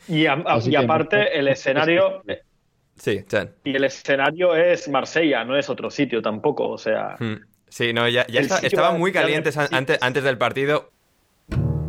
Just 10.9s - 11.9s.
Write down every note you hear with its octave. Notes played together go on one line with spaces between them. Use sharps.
D#2 A#2 C#3 E4